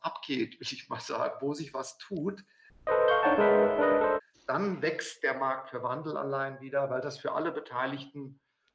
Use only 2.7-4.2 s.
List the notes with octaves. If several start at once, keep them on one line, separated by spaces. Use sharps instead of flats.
A4 B4 C5 D#5
F5 C#6 G6
D4 D#4 C#5 F#5 A5
G#3 G#4 A#4 B4 E5
D4 A#4 B4 D#5
A4 C5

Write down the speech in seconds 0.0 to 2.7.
abgeht, will ich mal sagen, wo sich was tut,